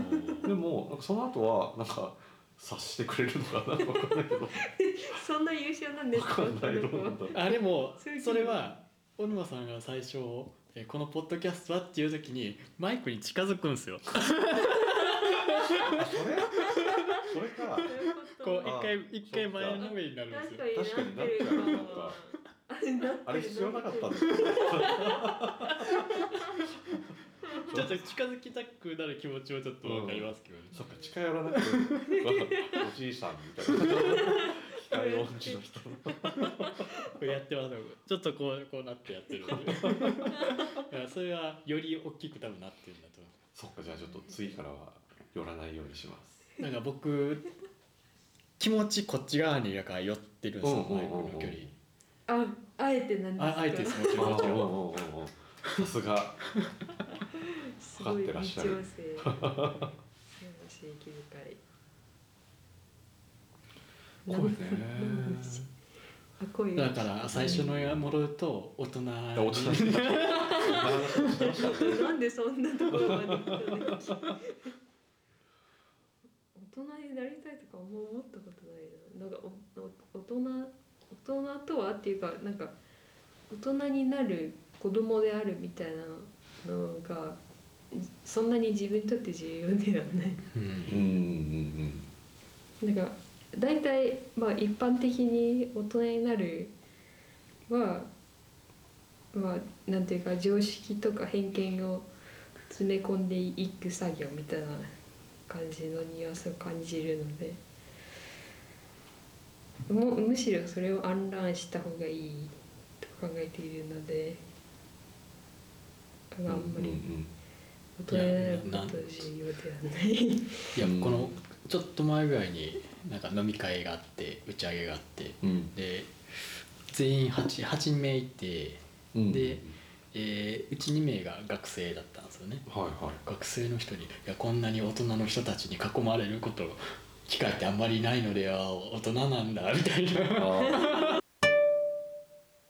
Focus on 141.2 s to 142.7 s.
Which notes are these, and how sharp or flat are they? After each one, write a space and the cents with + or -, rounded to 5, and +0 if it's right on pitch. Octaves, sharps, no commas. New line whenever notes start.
D5 +0